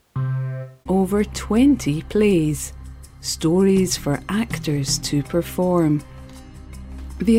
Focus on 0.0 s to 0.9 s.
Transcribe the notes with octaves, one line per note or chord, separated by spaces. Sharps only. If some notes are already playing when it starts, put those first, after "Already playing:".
C3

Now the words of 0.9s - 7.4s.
over 20 plays, stories for actors to perform. The